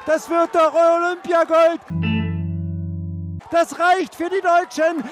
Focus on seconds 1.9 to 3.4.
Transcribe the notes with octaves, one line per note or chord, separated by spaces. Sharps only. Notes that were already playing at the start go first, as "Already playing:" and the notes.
Already playing: F#2 E3
A3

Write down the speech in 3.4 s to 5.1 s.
Das reicht für die Deutschen.